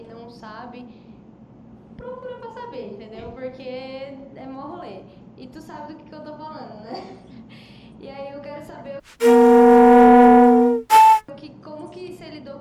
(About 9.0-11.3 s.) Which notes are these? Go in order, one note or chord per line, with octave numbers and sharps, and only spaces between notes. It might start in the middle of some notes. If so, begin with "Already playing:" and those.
B3 A#4
A5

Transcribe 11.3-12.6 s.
o que, como que você lidou